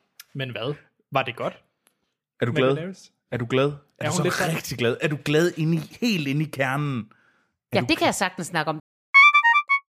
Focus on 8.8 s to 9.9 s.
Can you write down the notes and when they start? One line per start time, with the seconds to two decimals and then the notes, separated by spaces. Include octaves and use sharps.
9.15 C#6
9.23 D6
9.34 D6
9.44 A#5
9.54 D6
9.70 C#6